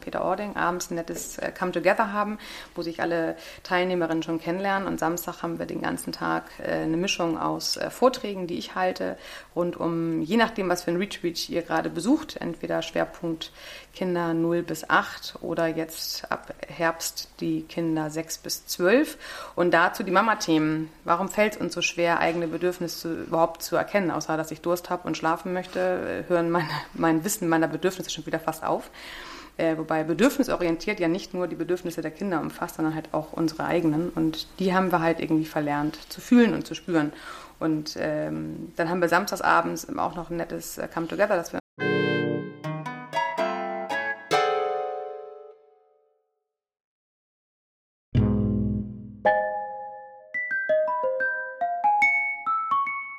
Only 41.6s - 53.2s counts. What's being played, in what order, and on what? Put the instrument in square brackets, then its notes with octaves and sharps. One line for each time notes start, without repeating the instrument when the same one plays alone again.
[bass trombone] A#2 [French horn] D3 [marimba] F#3 G#4 [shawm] C5
[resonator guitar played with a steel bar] D#3
B3
C#5 E5 A#5
G3 A3 C4 F4 E5
A2 A3 D#4 C#5 G#5
G#4 A4 C5 D5 F#5 G5
[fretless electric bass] B1 G#2 B2
[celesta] C5 D#5 G#5 A6
B6
G6
D#5
B5
C5
G6
F5
G#5
C#7
E6
C#6
C#7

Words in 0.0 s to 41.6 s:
Peter-Ording, abends ein nettes äh, Come-Together haben, wo sich alle Teilnehmerinnen schon kennenlernen und Samstag haben wir den ganzen Tag eine Mischung aus Vorträgen, die ich halte, rund um, je nachdem, was für ein Retreat ihr gerade besucht, entweder Schwerpunkt Kinder 0 bis 8 oder jetzt ab Herbst die Kinder 6 bis 12 und dazu die Mama-Themen. Warum fällt es uns so schwer, eigene Bedürfnisse überhaupt zu erkennen? Außer, dass ich Durst habe und schlafen möchte, hören meine, mein Wissen meiner Bedürfnisse schon wieder fast auf. Äh, wobei bedürfnisorientiert ja nicht nur die Bedürfnisse der Kinder umfasst, sondern halt auch unsere eigenen. Und die haben wir halt irgendwie verlernt zu fühlen und zu spüren. Und ähm, dann haben wir samstagsabends auch noch ein nettes äh, Come Together, dass wir